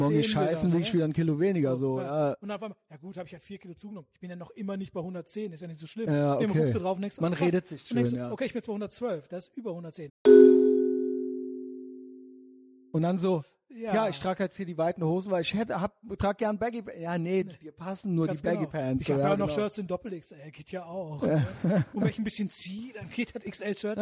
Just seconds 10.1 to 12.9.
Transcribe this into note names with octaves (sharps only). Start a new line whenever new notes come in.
C4 F#4 G#4